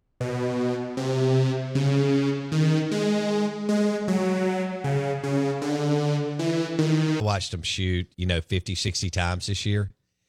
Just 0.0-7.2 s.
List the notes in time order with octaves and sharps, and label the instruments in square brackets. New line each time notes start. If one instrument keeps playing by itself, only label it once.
[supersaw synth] B2
C3
C#3
D#3
G#3
G#3
F#3
C#3
C#3
D3
E3
D#3